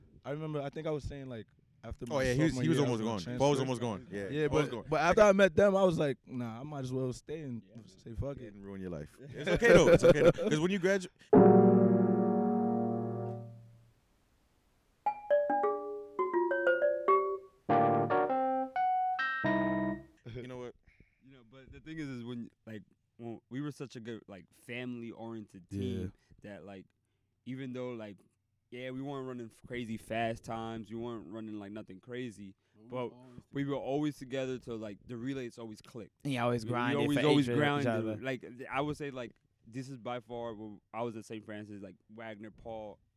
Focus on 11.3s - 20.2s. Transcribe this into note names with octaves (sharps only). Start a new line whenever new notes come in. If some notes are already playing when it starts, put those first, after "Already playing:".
A#2 F#3 G3 A#3 G#4
G#5
D5
D4
G#4
F#4
F4
C#5
C5
D5
G4
A2 D3 A#3 D4 F4 G4
D4 F#4 A#4 C#5 D5
C4
F#5
E6 G6 A#6
C2 D#4 E4 A#6